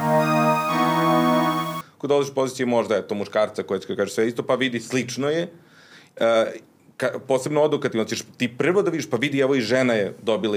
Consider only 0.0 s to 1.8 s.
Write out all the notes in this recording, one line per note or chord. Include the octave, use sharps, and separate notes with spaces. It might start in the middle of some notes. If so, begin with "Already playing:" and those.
Already playing: D#3 A#3 D#4
D#6
E3 B3 D#4 C#6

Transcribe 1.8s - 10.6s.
ako dolaziš iz pozicije možda je to muškarca koja će kaže sve isto, pa vidi slično je, uh, ka, posebno odukativno, ćeš ti prvo da vidiš, pa vidi, evo i žena je dobila